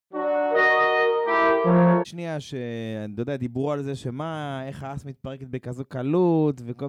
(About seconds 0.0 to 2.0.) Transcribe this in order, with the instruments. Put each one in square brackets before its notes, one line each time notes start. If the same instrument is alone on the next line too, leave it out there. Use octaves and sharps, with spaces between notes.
[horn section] F#3 D4 F#4
[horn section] F#4 D#5 [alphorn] A#4
[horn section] A3 E4 G4
[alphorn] F3 [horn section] A3 A#4 C#5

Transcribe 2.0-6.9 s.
שנייה שאני לא יודע, דיברו על זה שמה, איך האס מתפרקת בכזו קלות, וכל